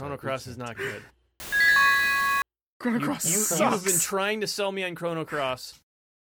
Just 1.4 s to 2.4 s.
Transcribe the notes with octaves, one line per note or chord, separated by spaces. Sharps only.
G#6
B6
A6
C#6